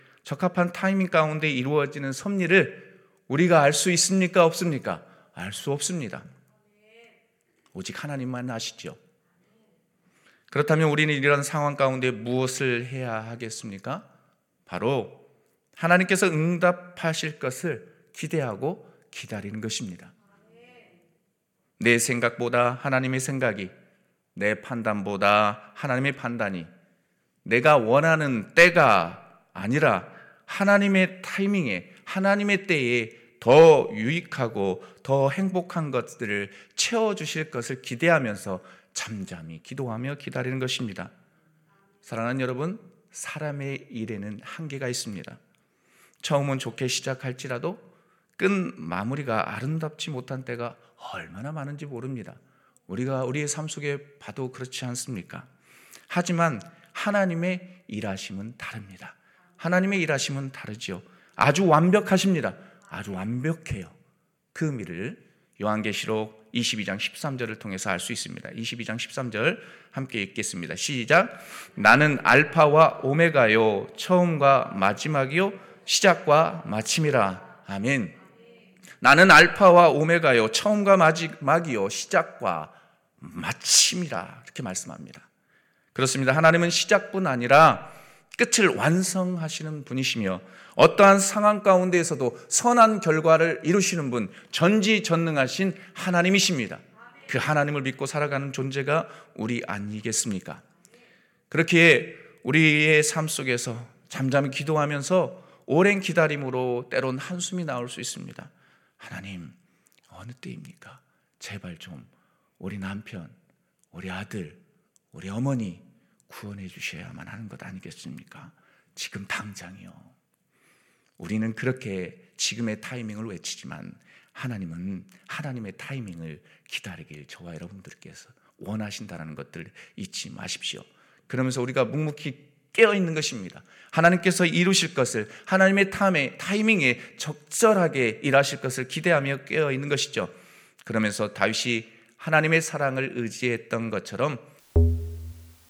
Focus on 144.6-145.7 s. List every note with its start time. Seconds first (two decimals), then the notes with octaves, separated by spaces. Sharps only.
144.76 E2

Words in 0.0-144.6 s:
적합한 타이밍 가운데 이루어지는 섭리를 우리가 알 수 있습니까? 없습니까? 알 수 없습니다. 오직 하나님만 아시죠. 그렇다면 우리는 이런 상황 가운데 무엇을 해야 하겠습니까? 바로 하나님께서 응답하실 것을 기대하고 기다리는 것입니다. 내 생각보다 하나님의 생각이, 내 판단보다 하나님의 판단이, 내가 원하는 때가 아니라 하나님의 타이밍에, 하나님의 때에 더 유익하고 더 행복한 것들을 채워주실 것을 기대하면서 잠잠히 기도하며 기다리는 것입니다. 사랑하는 여러분, 사람의 일에는 한계가 있습니다. 처음은 좋게 시작할지라도 끝 마무리가 아름답지 못한 때가 얼마나 많은지 모릅니다. 우리가 우리의 삶 속에 봐도 그렇지 않습니까? 하지만 하나님의 일하심은 다릅니다. 하나님의 일하심은 다르지요. 아주 완벽하십니다. 아주 완벽해요. 그 의미를 요한계시록 22장 13절을 통해서 알 수 있습니다. 22장 13절 함께 읽겠습니다. 시작. 나는 알파와 오메가요, 처음과 마지막이요, 시작과 마침이라. 아멘. 나는 알파와 오메가요, 처음과 마지막이요, 시작과 마침이라. 이렇게 말씀합니다. 그렇습니다. 하나님은 시작뿐 아니라 끝을 완성하시는 분이시며 어떠한 상황 가운데에서도 선한 결과를 이루시는 분, 전지전능하신 하나님이십니다. 그 하나님을 믿고 살아가는 존재가 우리 아니겠습니까? 그렇게 우리의 삶 속에서 잠잠히 기도하면서 오랜 기다림으로 때론 한숨이 나올 수 있습니다. 하나님, 어느 때입니까? 제발 좀 우리 남편, 우리 아들, 우리 어머니 구원해 주셔야만 하는 것 아니겠습니까? 지금 당장이요. 우리는 그렇게 지금의 타이밍을 외치지만 하나님은 하나님의 타이밍을 기다리길 저와 여러분들께서 원하신다는 것들 잊지 마십시오. 그러면서 우리가 묵묵히 깨어 있는 것입니다. 하나님께서 이루실 것을 하나님의 타이밍에 적절하게 일하실 것을 기대하며 깨어 있는 것이죠. 그러면서 다윗이 하나님의 사랑을 의지했던 것처럼